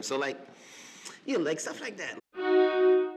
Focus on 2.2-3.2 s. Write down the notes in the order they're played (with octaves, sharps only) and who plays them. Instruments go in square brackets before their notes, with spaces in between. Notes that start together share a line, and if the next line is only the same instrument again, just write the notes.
[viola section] D#4 F#4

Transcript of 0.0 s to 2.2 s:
So like yeah, like stuff like that.